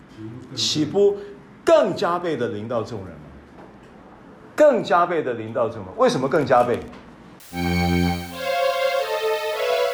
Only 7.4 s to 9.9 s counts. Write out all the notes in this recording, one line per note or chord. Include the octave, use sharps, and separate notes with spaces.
F2 G5 C#7
C5 C#5 F5
A4 D#5
B4 C#5 E5 F5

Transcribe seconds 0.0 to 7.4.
岂不更加倍的临到众人吗？更加倍的临到众人，为什么更加倍？